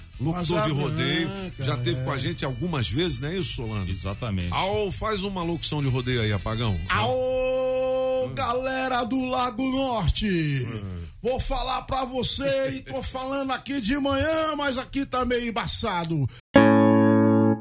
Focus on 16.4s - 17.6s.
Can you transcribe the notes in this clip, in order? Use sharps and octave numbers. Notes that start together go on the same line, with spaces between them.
A2 C#4